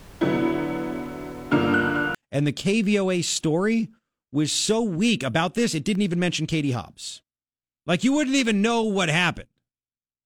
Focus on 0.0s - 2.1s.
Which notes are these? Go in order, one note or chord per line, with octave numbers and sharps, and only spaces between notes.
D3 F#3 B3 E4
G2 D3 F3 A#3 D#4 F6
F#6
F6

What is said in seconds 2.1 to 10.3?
and the KVOA story was so weak about this it didn't even mention Katie Hobbs. Like you wouldn't even know what happened.